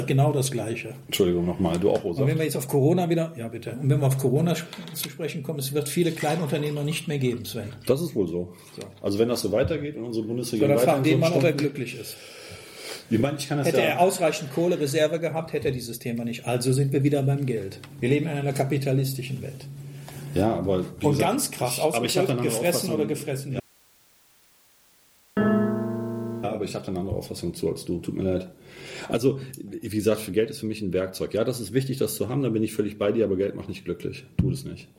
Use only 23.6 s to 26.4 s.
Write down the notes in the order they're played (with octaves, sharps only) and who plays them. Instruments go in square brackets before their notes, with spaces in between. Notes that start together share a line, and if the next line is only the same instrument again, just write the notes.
[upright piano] A#2 A3 [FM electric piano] G#3